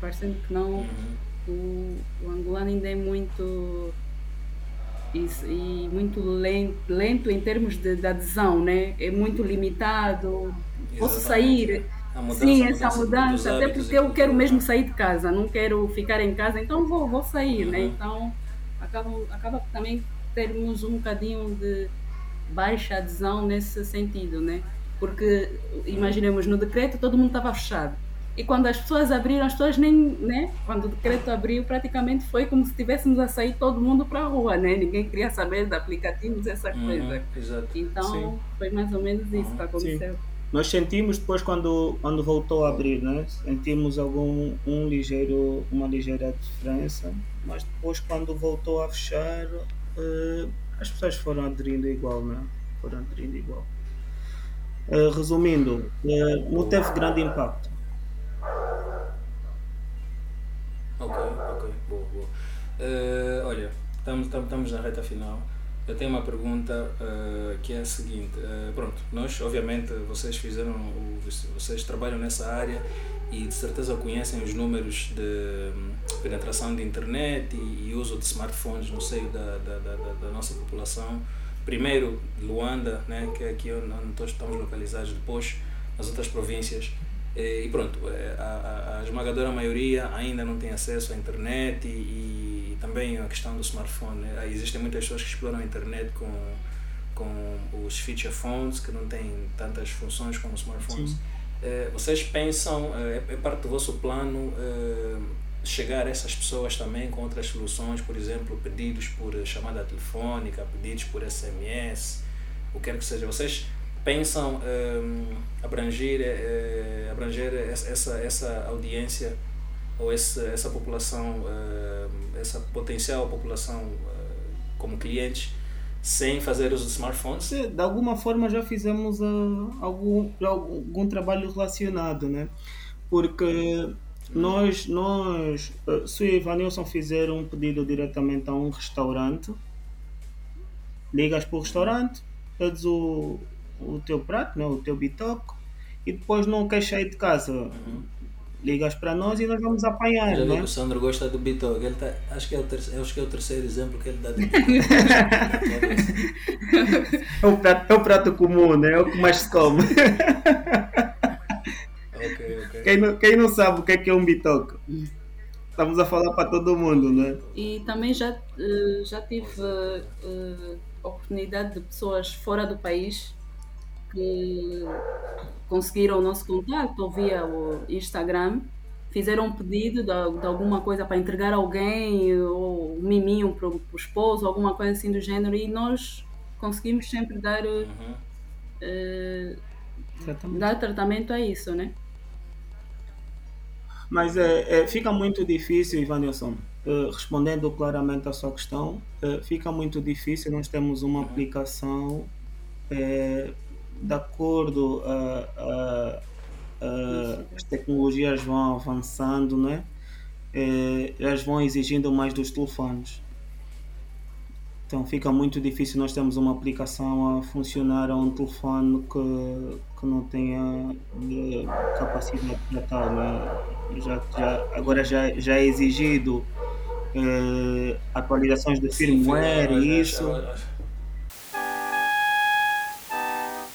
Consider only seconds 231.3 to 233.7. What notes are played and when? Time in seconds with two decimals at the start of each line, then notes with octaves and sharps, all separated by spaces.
231.53 B3 D4 G4 G#5
231.93 G#5
233.10 B3 D#4 G4 A5